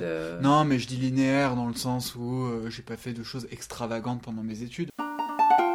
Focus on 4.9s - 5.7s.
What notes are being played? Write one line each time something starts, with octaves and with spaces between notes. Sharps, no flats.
D4 A#5
A#5
D4
A5
F#5
F4 G5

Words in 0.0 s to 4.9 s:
Euh, non, mais je dis linéaire dans le sens où j'ai pas fait de choses extravagantes pendant mes études.